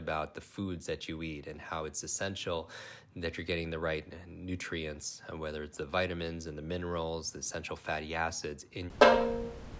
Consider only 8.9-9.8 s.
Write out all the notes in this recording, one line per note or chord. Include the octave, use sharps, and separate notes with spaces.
A#3 C5 D5